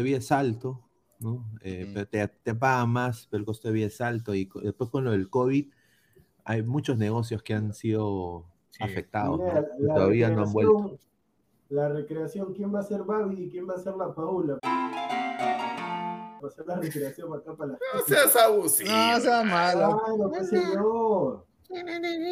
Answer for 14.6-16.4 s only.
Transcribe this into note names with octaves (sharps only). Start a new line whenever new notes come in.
C4 E4 F4 A4 G5
F5 G#5
A#3 C4 G4 F5 F#5
A#3 D4 F#4 D#5 F5 F#5
A#3 C#4 A#5
F3 A3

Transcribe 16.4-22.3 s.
para hacer la recreación acá para la No seas abusivo. No seas malo. Ay, no, pues, señor.